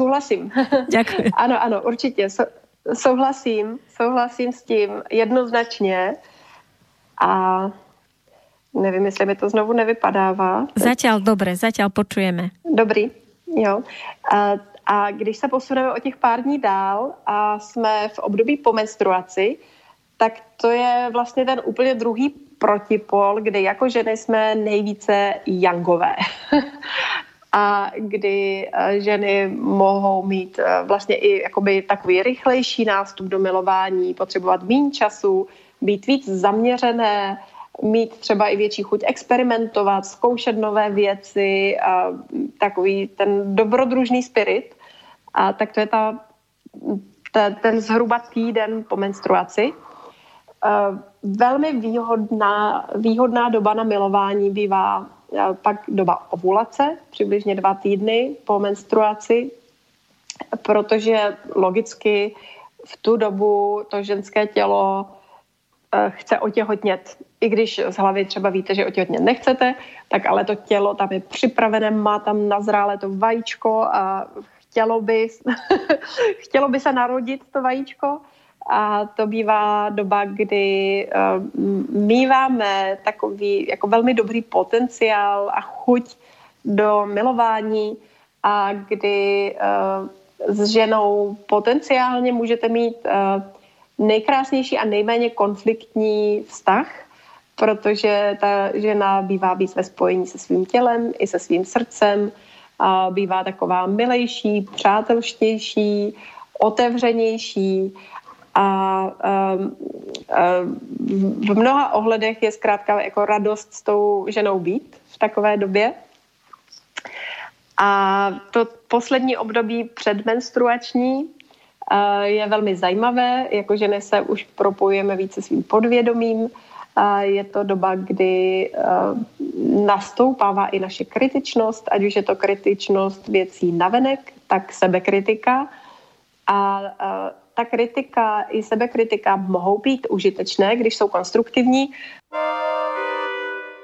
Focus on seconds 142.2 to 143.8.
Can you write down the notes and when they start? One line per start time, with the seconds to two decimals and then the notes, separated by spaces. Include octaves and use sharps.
142.33 D#4 C5 D5 D#5 F5
142.59 D#5
142.96 G4 B4